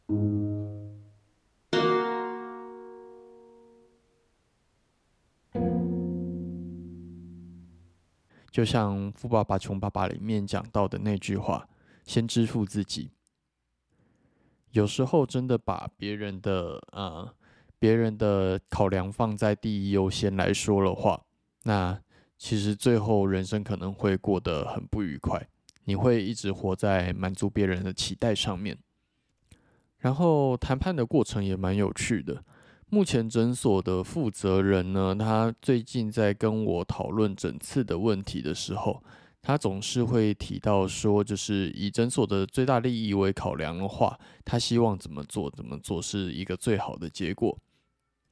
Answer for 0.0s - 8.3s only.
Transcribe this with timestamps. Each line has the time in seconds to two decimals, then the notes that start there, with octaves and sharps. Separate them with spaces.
0.09 G#2
1.73 A#3 F#4 F5 C6
5.55 F2 F3 A#3 B3